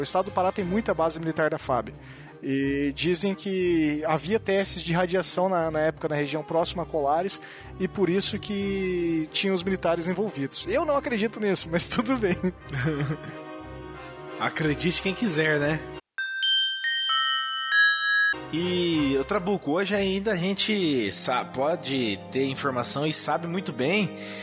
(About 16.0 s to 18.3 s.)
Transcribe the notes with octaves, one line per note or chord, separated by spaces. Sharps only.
G6
G7
A#6
E6
G#6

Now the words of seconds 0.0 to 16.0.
O estado do Pará tem muita base militar da FAB. E dizem que havia testes de radiação na, na, época na região próxima a Colares e por isso que tinha os militares envolvidos. Eu não acredito nisso, mas tudo bem. Acredite quem quiser, né?